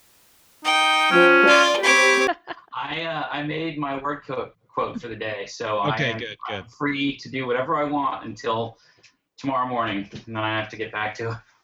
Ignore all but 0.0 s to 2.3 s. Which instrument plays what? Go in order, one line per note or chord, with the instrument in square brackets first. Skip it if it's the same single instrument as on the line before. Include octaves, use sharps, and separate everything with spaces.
[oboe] D#4 [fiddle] G5
[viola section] F3 [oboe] C#4
[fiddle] F4 [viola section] D5
[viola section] C4 G4 [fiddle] C#5 D6 [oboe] B5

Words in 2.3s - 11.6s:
I uh, I made my word quote, quote for the day, so Okay, I am good, I'm good. free to do whatever I want until tomorrow morning, and then I have to get back to it.